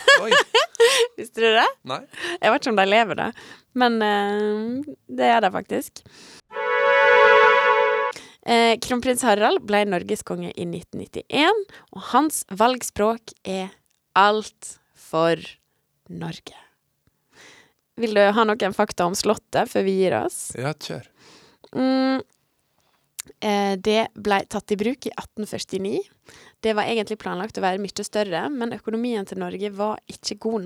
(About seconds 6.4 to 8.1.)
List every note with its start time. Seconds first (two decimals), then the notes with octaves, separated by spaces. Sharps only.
6.55 A4 B4 C#5